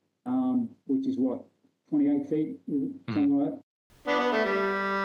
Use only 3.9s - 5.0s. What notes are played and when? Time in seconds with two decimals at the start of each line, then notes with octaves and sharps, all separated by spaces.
4.07 B3 D4
4.19 B3
4.32 A3
4.45 G3